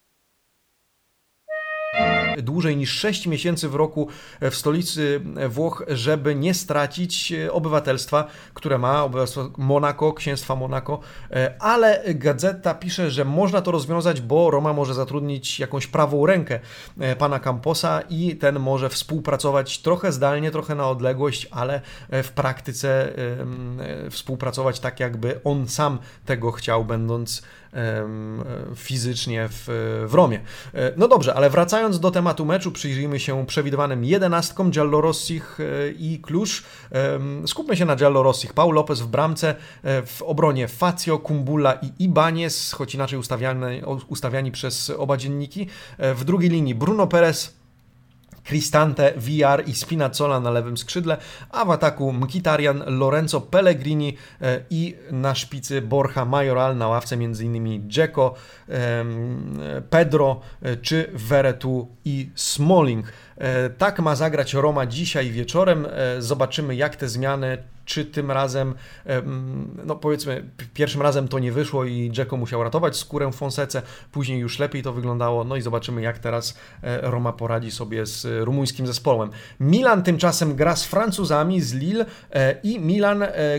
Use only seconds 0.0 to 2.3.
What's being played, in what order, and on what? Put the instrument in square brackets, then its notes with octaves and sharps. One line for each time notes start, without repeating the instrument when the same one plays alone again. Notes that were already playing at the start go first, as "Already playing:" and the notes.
[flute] D#5
[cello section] E2 A3 F5